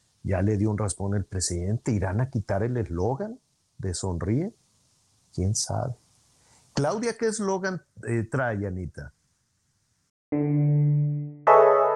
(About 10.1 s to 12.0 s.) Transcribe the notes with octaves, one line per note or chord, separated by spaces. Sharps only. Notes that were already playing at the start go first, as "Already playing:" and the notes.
D3
G#4 A4 B4 C#5 D#5 E5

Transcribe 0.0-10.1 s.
ya le dio un raspón el presidente. ¿Irán a quitar el eslogan de sonríe? ¿Quién sabe? Claudia, ¿qué eslogan eh, trae, Anita?